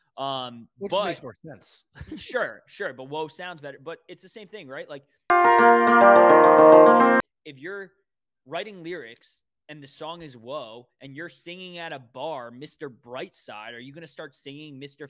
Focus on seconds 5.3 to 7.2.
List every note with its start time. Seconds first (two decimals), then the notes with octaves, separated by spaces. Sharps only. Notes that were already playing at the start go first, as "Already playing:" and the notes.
Already playing: F4 G4
5.44 A#4
5.59 A#3
5.87 A#3
6.01 G3
6.16 F3
6.29 D#3
6.44 F3
6.58 D#3
6.72 F3
6.86 A#3
7.00 C4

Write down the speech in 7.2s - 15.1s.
if you're writing lyrics and the song is whoa, and you're singing at a bar, Mr. Brightside, are you gonna start singing Mr.